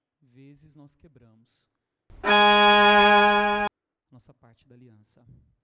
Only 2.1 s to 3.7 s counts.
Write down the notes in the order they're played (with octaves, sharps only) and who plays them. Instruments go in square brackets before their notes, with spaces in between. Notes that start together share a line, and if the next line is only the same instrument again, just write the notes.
[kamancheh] G#3 G#5